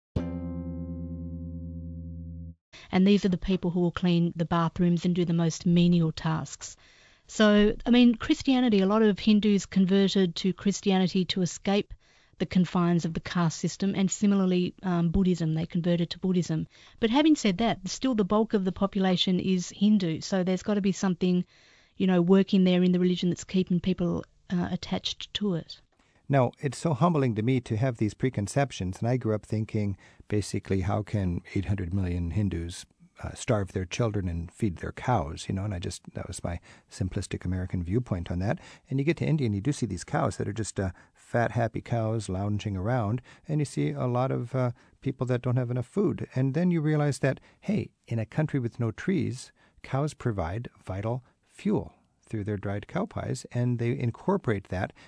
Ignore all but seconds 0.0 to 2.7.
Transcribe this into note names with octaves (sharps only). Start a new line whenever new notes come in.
E2 F3 A3 C4